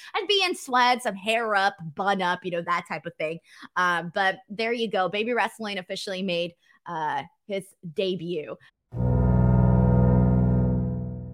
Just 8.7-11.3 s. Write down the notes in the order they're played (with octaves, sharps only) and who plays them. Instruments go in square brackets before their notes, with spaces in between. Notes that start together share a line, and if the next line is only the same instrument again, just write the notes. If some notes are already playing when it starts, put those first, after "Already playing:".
[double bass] B1 E2